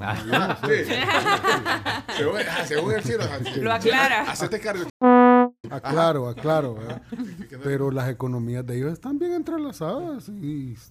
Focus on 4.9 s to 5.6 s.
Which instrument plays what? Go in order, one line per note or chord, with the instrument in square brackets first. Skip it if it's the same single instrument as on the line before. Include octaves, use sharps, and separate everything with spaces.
[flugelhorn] B3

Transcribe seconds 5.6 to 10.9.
Aclaro, aclaro. pero las economías de ellos están bien entrelazadas y